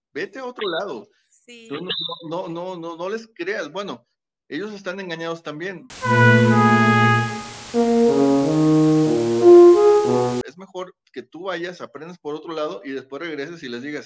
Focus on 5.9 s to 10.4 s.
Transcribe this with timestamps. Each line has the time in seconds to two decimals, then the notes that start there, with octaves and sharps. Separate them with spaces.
6.03 A#2 A3 B4
6.52 G#4
7.74 A#3
8.09 C#3
8.44 D#3
9.06 A#2
9.41 F4
9.75 G#4
10.06 B2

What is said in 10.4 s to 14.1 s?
Es mejor que tú vayas, aprendas por otro lado y después regreses y les digas,